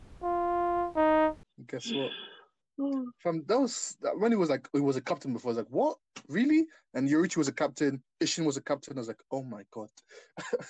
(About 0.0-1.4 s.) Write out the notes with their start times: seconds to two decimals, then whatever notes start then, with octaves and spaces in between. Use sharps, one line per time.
0.23 F4
0.96 D#4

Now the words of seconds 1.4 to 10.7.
Guess what? From that was that when he was like he was a captain before. I was like, what? Really? And Yoruichi was a captain. Ishin was a captain. I was like, oh my god.